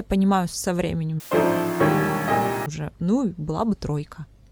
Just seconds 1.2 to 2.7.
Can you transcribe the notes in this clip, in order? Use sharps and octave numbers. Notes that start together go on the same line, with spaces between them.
A1 G#2 F3 A3 D4 C5
E1 D#2 D#3 G3 C#5
C2 A#2 G3 D#5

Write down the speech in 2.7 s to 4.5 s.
уже, ну, была бы тройка.